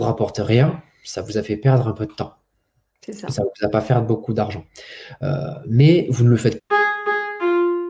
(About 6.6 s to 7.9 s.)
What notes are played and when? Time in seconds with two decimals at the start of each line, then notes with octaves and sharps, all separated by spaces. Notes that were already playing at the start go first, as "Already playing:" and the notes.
6.71 G#4
7.06 G#4
7.40 F4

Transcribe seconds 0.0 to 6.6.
rapporte rien, ça vous a fait perdre un peu de temps. Ça ne vous a pas fait beaucoup d'argent. Euh, mais vous ne le faites